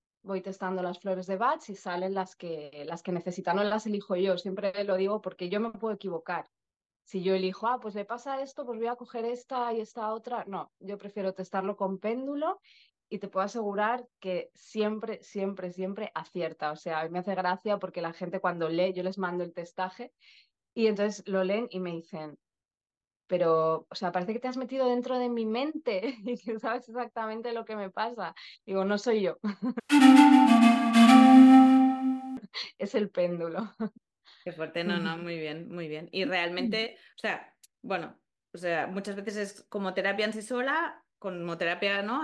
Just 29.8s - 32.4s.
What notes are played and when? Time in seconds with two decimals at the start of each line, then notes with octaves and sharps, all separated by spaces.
29.91 D4
30.00 C4
30.16 D4
30.31 C4
30.46 A#3
30.62 A#3
30.93 A#3
31.08 C4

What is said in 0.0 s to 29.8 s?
Voy testando las flores de Bach y salen las que, las que necesitan, no las elijo yo, siempre lo digo porque yo me puedo equivocar. Si yo elijo, ah, pues le pasa esto, pues voy a coger esta y esta otra. No, yo prefiero testarlo con péndulo y te puedo asegurar que siempre, siempre, siempre acierta. O sea, a mí me hace gracia porque la gente cuando lee, yo les mando el testaje y entonces lo leen y me dicen, pero, o sea, parece que te has metido dentro de mi mente y que sabes exactamente lo que me pasa. Digo, no soy yo,